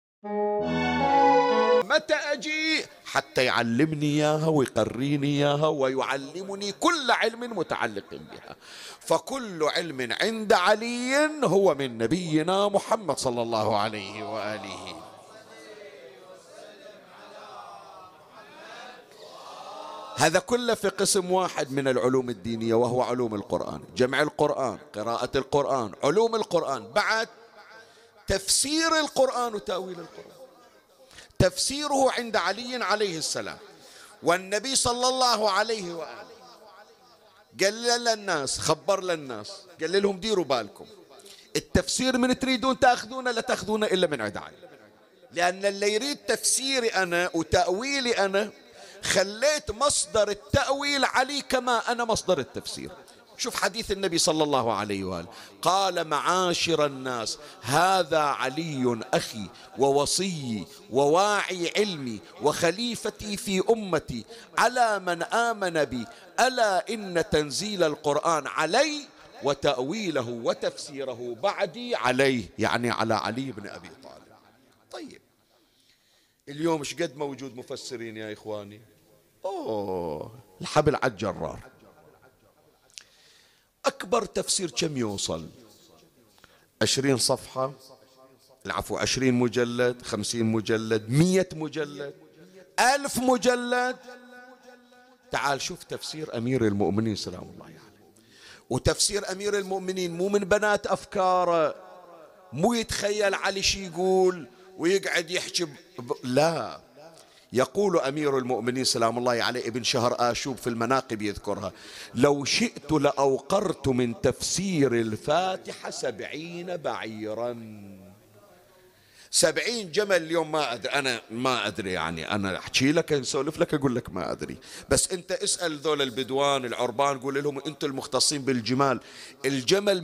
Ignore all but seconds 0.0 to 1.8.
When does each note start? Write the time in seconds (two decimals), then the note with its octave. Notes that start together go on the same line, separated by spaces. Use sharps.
0.24 G#3
0.59 E2 F#5 A5 C#6
1.00 C#4 B4 B5
1.50 A3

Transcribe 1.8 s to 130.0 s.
متى أجي؟ حتى يعلمني إياها ويقريني إياها ويعلمني كل علم متعلق بها. فكل علم عند علي هو من نبينا محمد صلى الله عليه وآله. هذا كله في قسم واحد من العلوم الدينية وهو علوم القرآن. جمع القرآن قراءة القرآن علوم القرآن. بعد تفسير القرآن وتأويل القرآن. تفسيره عند علي عليه السلام. والنبي صلى الله عليه وآله قال للناس خبر للناس. قال لهم ديروا بالكم. التفسير من تريدون تأخذونه لا تأخذونه إلا من عند علي لأن اللي يريد تفسيري أنا وتأويلي أنا خليت مصدر التأويل علي كما أنا مصدر التفسير. شوف حديث النبي صلى الله عليه وآله. قال معاشر الناس هذا علي أخي ووصيي وواعي علمي وخليفتي في أمتي. على من آمن بي ألا إن تنزيل القرآن علي وتأويله وتفسيره بعدي عليه يعني على علي بن أبي طالب. طيب. اليوم إيش قد موجود مفسرين يا إخواني؟ أوه الحبل على الجرار. أكبر تفسير كم يوصل؟ عشرين صفحة. العفو عشرين مجلد خمسين مجلد مية مجلد ألف مجلد. تعال شوف تفسير أمير المؤمنين سلام الله عليه. يعني. وتفسير أمير المؤمنين مو من بنات أفكاره. مو يتخيل علي شي يقول ويقعد يحكي لا. يقول أمير المؤمنين سلام الله عليه ابن شهر آشوب في المناقب يذكرها لو شئت لأوقرت من تفسير الفاتحة سبعين بعيرا. سبعين جمل اليوم ما أدري أنا ما أدري يعني أنا أحكي لك أسولف لك أقول لك ما أدري. بس أنت اسأل ذول البدوان العربان قول لهم أنتم المختصين بالجمال الجمل